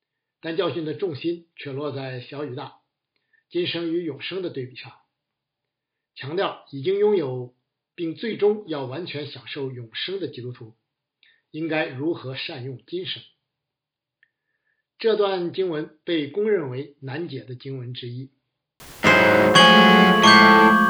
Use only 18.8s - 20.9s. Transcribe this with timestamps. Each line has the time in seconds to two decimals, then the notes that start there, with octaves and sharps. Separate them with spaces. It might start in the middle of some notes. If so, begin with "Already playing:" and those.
19.04 G#2 F#3 E4 G#4 C5
19.55 F3 F#3 G#3 A3 G#5 C#6 G#6 F#7
20.24 A2 C#6 D6 G6